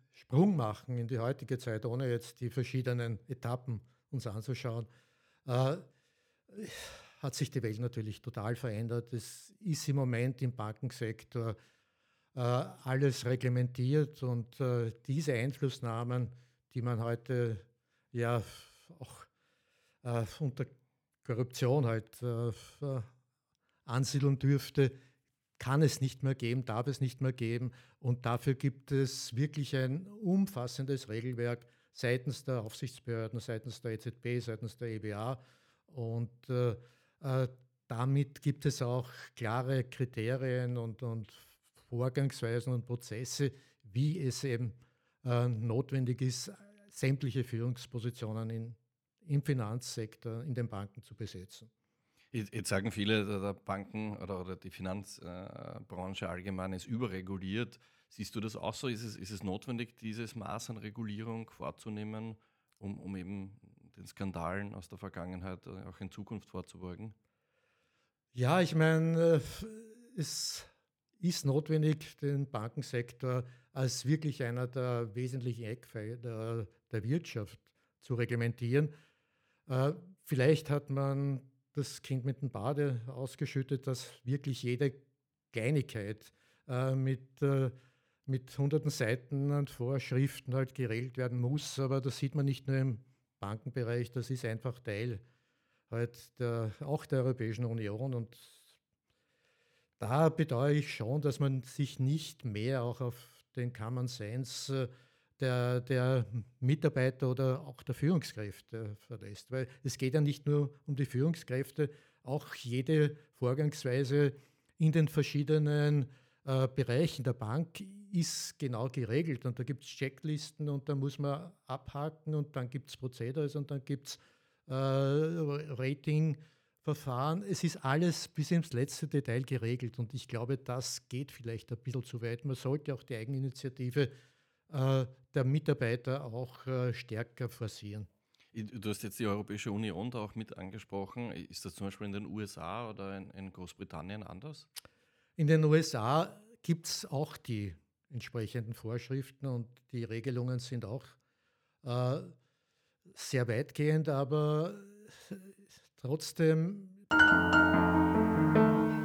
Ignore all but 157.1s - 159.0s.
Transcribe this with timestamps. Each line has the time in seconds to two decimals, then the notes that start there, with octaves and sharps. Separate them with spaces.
157.11 D#4 F6
157.19 F#6
157.28 F6
157.32 F2
157.53 D#4 F6
157.74 F2
157.94 D#4
158.15 A3
158.35 D#3
158.55 A3
158.76 D#3